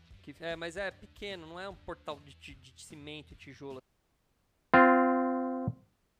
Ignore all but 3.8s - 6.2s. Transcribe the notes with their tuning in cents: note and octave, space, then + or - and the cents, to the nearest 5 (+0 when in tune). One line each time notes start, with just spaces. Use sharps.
C4 -15 F4 +0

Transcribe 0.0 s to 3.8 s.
que, é, mas é pequeno, não é um portal de, de, de cimento e tijolo